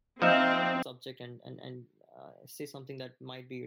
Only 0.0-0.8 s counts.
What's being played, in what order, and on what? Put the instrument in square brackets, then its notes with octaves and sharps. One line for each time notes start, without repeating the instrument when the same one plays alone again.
[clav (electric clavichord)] F3 D#4 E5 [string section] C4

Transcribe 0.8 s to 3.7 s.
subject and and, and uh, say something that might be